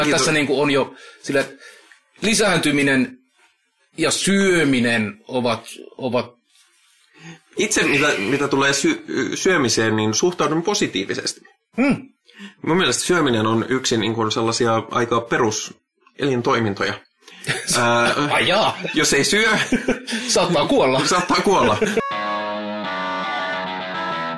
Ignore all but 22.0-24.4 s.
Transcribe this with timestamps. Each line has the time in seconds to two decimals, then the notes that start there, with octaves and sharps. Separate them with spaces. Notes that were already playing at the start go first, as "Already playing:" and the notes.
Already playing: C#5
22.12 G#2
22.84 F#2 D4
23.23 A2
23.31 G#2
23.39 F#2
23.52 F#2
23.66 F#2
23.80 F#2
23.94 F#2 E4
24.12 E2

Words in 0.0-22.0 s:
tässä niin kuin on jo sillä, että lisääntyminen ja syöminen ovat, ovat Itse, mitä, mitä tulee sy- syömiseen, niin suhtaudun positiivisesti. hmm, Mun mielestä syöminen on yksi niin kuin sellaisia aika peruselintoimintoja. Ää, ai jaa, jos ei syö, saattaa kuolla. saattaa kuolla.